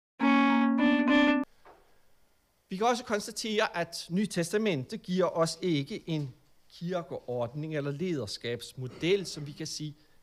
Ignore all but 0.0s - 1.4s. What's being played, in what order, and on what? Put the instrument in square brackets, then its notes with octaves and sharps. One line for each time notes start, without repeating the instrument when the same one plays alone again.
[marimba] A#3 [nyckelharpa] C#4
[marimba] A#3
[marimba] B3 [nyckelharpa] D4
[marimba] C4 [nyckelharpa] D4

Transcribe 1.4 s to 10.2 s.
Vi kan også konstatere, at Nytestamentet giver os ikke en kirkeordning eller lederskabsmodel, som vi kan sige,